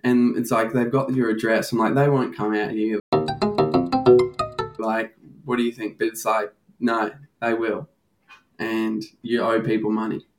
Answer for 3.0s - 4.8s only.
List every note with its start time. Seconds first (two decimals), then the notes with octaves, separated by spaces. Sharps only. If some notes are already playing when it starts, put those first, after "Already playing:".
3.13 D#2
3.28 G5
3.42 G#3
3.59 D#2
3.74 F2
3.93 C4
4.06 B2
4.19 C6
4.39 D#5
4.59 A4